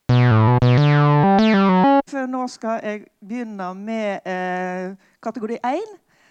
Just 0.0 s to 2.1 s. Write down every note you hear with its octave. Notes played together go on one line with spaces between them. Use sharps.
B2
A2
B2
B2
D3
G3
A3
G3
F#3
C#4